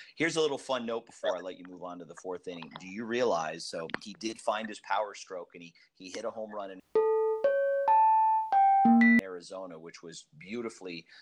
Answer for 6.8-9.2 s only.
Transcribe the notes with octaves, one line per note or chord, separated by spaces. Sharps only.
A4
C#5
A5
G5
A#3
B6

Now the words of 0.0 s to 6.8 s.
Here's a little fun note before I let you move on to the fourth inning. Do you realize? So he did find his power stroke and he he hit a home run in